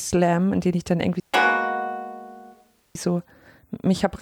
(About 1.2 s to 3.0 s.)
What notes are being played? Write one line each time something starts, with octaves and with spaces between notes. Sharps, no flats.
G#3 A#3 B3 F#4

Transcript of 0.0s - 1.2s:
Slam, in den ich dann irgendwie